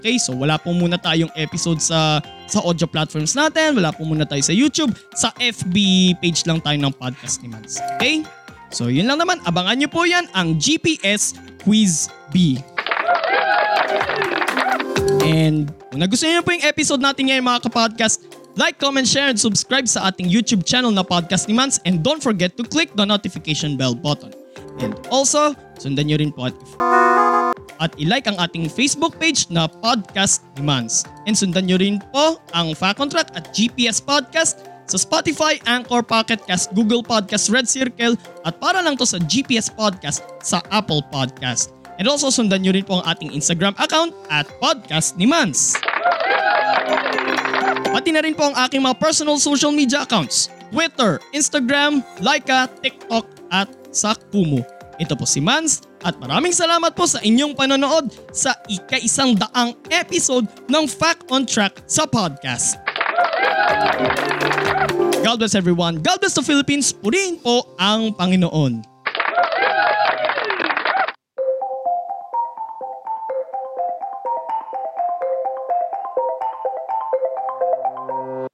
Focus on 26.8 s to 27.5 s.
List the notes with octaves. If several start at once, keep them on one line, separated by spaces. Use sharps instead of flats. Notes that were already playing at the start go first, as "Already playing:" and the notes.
Already playing: B3 F4
F#4
G#4
G#4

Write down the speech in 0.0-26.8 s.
Okay? So wala po muna tayong episode sa sa audio platforms natin, wala po muna tayo sa YouTube, sa FB page lang tayo ng podcast ni Mads. Okay? So yun lang naman, abangan nyo po yan ang GPS Quiz B. And kung nagustuhan nyo po yung episode natin ngayon mga kapodcast, like, comment, share, and subscribe sa ating YouTube channel na Podcast ni Mans and don't forget to click the notification bell button. And also, sundan nyo rin po at